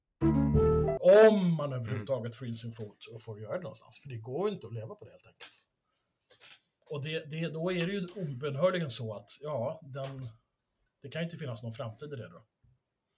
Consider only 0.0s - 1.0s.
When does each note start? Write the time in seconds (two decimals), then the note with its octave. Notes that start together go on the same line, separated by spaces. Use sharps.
0.21 D2 E4
0.34 C#4
0.54 D#1 D#2 A4
0.83 G4 E5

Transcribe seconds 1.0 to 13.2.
Om man överhuvudtaget får in sin fot och får göra det någonstans. För det går ju inte att leva på det helt enkelt. Och det, det, då är det ju obönhörligen så att, ja, den, det kan ju inte finnas någon framtid i det då.